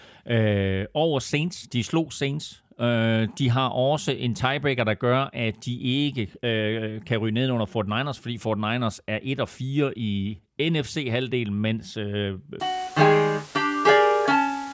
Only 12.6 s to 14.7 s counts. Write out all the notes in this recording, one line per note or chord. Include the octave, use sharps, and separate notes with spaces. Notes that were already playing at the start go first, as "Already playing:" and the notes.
F#4
D#3 G3 G#3 G#4 G5
D4 G4
G4 G#4 A#4 D5
C#4 A5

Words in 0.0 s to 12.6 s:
øh, over Saints. De slog Saints. Øh, de har også en tiebreaker, der gør, at de ikke øh, kan ryge ned under Fort Niners, fordi Fort Niners er 1 og 4 i NFC-halvdelen, mens øh,